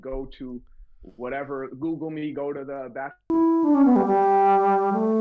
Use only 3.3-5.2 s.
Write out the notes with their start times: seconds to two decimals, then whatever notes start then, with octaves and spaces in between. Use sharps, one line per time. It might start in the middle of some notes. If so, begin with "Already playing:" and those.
Already playing: E4
3.64 D4
3.75 C#4
3.85 B3
3.96 G3
4.06 G3
4.93 A3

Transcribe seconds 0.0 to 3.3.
go to whatever, Google me, go to the